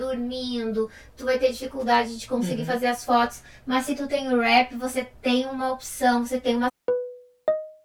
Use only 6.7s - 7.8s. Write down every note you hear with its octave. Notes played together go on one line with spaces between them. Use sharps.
B4
D#5